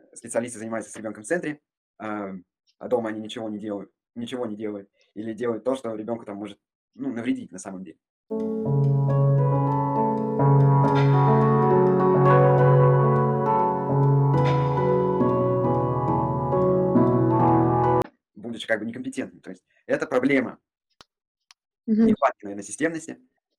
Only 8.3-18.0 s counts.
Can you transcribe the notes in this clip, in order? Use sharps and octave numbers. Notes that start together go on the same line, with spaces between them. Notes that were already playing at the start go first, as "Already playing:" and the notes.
Already playing: A3 C#4
C#3
C#3 C#5
B4
C#4
A4
A3 A4
C#3
C#3 A4
F#4
A3
F#4
F#4
F#3 A4
F#4
C#3
B4 C#5
C#3 B4
A3
F#3 A4
C#3
E2 B4
F#3 B4
B2 C#5
E2 B4
E2 A3
F#3 C#4
B2 E4
A3
E2 B3
B4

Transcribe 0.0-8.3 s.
специалисты занимаются с ребенком в центре, а, а дома они ничего не делают, ничего не делают, или делают то, что ребенку там может ну, навредить на самом деле,